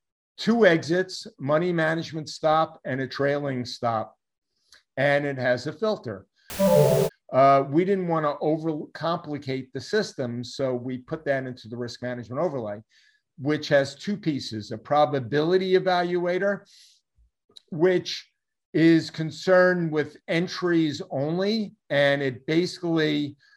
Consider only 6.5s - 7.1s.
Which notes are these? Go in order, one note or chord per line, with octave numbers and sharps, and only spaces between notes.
G3
F3
D3
C3